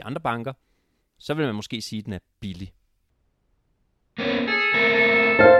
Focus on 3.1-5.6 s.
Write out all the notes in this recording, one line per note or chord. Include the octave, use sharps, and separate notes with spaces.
A#3 B3 C#4
G#4 A4
A3 C4 A#4
A4
C5 F5 A5